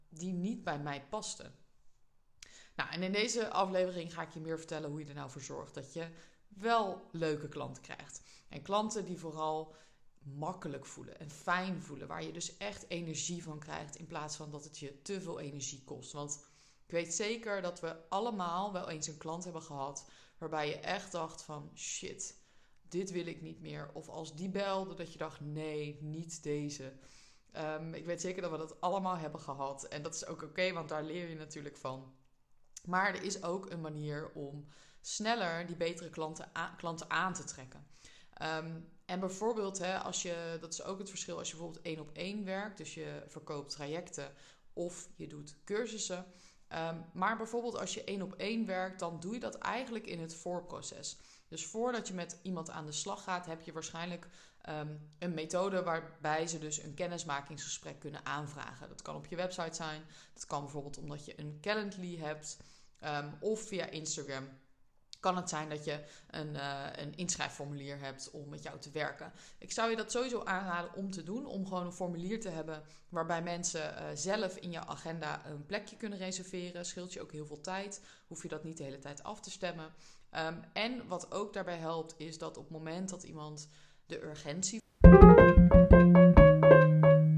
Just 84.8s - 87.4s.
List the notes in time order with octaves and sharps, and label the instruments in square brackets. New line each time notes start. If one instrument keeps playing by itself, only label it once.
[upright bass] F3 [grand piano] C5
[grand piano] G4
[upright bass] F3 [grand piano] G#4
[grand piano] A#4
[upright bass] F3 [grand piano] C5
[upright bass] F3
[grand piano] C#5
[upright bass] F3
[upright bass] F3 [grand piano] C5
[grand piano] C#5
[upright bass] D#3 [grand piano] C#5
[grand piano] C#5
C5
C#5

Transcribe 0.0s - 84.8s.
die niet bij mij paste. Nou, en in deze aflevering ga ik je meer vertellen hoe je er nou voor zorgt dat je wel leuke klanten krijgt. En klanten die vooral makkelijk voelen en fijn voelen. Waar je dus echt energie van krijgt in plaats van dat het je te veel energie kost. Want ik weet zeker dat we allemaal wel eens een klant hebben gehad waarbij je echt dacht van shit, dit wil ik niet meer. Of als die belde dat je dacht nee, niet deze. Ehm, ik weet zeker dat we dat allemaal hebben gehad. En dat is ook oké, want daar leer je natuurlijk van. Maar er is ook een manier om sneller die betere klanten klanten aan te trekken. Ehm, en bijvoorbeeld, hè, als je, dat is ook het verschil als je bijvoorbeeld één op één werkt, dus je verkoopt trajecten of je doet cursussen. Ehm, maar bijvoorbeeld als je één op één werkt, dan doe je dat eigenlijk in het voorproces. Dus voordat je met iemand aan de slag gaat, heb je waarschijnlijk ehm, een methode waarbij ze dus een kennismakingsgesprek kunnen aanvragen. Dat kan op je website zijn. Dat kan bijvoorbeeld omdat je een Calendly hebt um, of via Instagram kan het zijn dat je een, uh, een inschrijfformulier hebt om met jou te werken. Ik zou je dat sowieso aanraden om te doen, om gewoon een formulier te hebben waarbij mensen uh, zelf in je agenda een plekje kunnen reserveren. Scheelt je ook heel veel tijd, hoef je dat niet de hele tijd af te stemmen. Um, en wat ook daarbij helpt, is dat op het moment dat iemand de urgentie